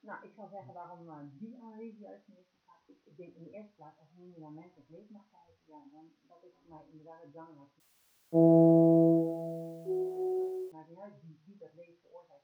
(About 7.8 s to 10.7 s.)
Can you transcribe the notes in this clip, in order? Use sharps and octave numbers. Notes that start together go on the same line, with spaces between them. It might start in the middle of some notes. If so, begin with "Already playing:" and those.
E3
F#4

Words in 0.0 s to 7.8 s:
Nou, ik zou zeggen waarom uh, die analyse juist niet gaat. Ik, denk in de eerste plaats, als je nu naar mensen het leed mag kijken, ja, dan dat is voor mij inderdaad het belangrijkste.